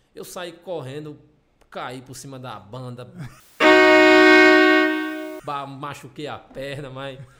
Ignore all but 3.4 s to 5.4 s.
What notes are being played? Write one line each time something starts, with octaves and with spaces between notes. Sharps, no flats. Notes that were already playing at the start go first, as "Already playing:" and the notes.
D#4 F#4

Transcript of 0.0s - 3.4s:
Eu saí correndo, caí por cima da banda,